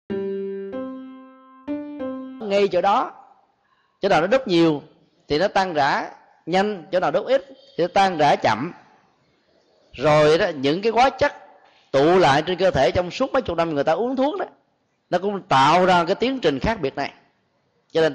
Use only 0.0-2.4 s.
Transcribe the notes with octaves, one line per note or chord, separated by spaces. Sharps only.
G3
C4
D4
C4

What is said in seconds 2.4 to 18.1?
ngay chỗ đó. Chỗ nào nó đốt nhiều thì nó tan rã nhanh, chỗ nào đốt ít thì nó tan rã chậm. Rồi đó, những cái hóa chất tụ lại trên cơ thể trong suốt mấy chục năm người ta uống thuốc đó nó cũng tạo ra cái tiến trình khác biệt này. Cho nên